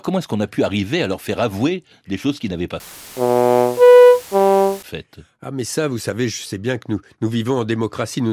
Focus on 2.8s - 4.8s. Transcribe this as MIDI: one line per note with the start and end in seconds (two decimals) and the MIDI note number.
3.18 3.71 47
3.79 4.13 71
4.33 4.72 55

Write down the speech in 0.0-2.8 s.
Comment est-ce qu'on a pu arriver à leur faire avouer des choses qu'ils n'avaient pas